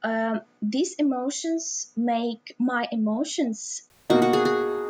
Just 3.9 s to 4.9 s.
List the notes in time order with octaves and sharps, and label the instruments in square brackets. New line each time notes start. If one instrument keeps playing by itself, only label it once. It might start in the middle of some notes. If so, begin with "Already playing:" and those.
[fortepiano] B2 A#3 D#4 [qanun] F#4
[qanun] F#4
G#4
G#4